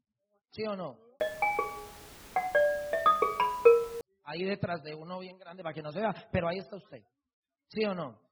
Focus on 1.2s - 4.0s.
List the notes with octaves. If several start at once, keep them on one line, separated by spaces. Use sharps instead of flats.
D#5
G#5
G#4
F#5
D5
E5
D#6
G#4
B5
A#4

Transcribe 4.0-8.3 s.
Ahí detrás de uno bien grande para que no se vea, pero ahí está usted, ¿sí o no?